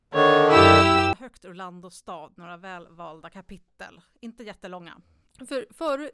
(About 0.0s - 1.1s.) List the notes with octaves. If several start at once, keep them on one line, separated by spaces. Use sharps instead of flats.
D3 D#3 C#5
F#2 E4 G4 E6